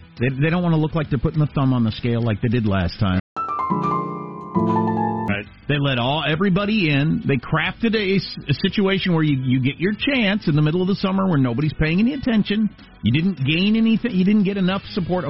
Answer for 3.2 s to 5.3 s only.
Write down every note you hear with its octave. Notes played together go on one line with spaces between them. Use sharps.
E6
D6
C6
D3 F3 G#3 B5
D6
C6
A2 F3 A3 B5
B5
A5
A5
G#5